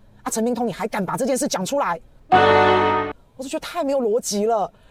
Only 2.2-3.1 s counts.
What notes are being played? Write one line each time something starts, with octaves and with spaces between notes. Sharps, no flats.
G1 G2 D4 D#4 F#4 A4 F#5 F#6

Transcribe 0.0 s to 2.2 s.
啊，陈明通，你还敢把这件事讲出来？